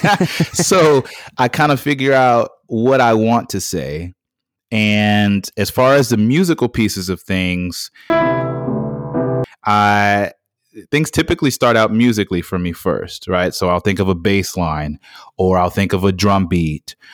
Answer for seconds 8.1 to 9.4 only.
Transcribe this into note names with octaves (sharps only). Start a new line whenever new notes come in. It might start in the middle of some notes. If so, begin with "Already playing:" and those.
Already playing: D2 E4
C3 E3 B3
D2
C3 E3 B3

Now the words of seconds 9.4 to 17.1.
I things typically start out musically for me first, right? So I'll think of a bass line or I'll think of a drum beat